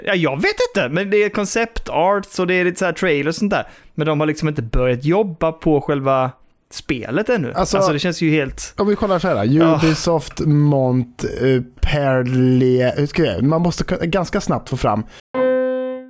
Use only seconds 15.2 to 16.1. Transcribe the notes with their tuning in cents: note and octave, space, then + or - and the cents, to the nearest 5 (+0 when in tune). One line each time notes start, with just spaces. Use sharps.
C4 -30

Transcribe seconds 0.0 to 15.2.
Ja, jag vet inte, men det är concept arts och det är lite så här trailers och sånt där. Men de har liksom inte börjat jobba på själva spelet ännu. Alltså- Alltså, det känns ju helt... Om vi kollar så här. Ubisoft Montpellier. Hur ska jag Man måste ganska snabbt få fram